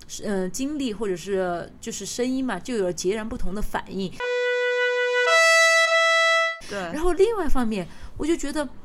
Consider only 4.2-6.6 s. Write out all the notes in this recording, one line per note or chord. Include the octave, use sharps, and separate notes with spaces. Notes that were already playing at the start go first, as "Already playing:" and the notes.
Already playing: B4
E5
E5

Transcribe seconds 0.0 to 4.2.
嗯，经历或者是就是声音嘛，就有了截然不同的反应。